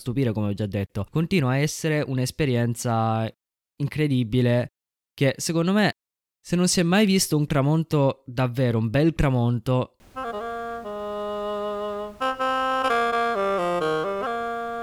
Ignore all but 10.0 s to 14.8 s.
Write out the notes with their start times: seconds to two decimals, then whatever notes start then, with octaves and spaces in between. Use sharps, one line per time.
10.16 C4
10.24 A#3
10.33 G#3
10.40 A#3
10.84 G#3
12.21 C4
12.40 C4
12.84 C4
12.90 A#3
13.12 A#3
13.35 G3
13.58 F3
13.81 D#3
14.04 G3
14.22 C4
14.26 A#3